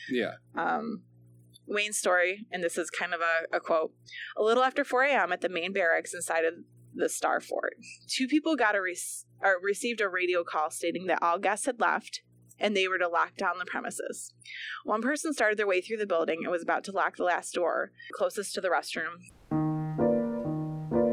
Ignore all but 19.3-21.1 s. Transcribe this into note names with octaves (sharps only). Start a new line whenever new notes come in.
D#3
A#3 F4 B4 D5
D#3
A#3 F4 B4 D5